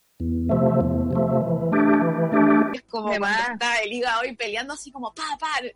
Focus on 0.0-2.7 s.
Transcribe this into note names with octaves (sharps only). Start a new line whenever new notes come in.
E2
C3 F3 A3
E2
C3 F3 A3
E3
A3 D4 G4
E3
A3 D4 G4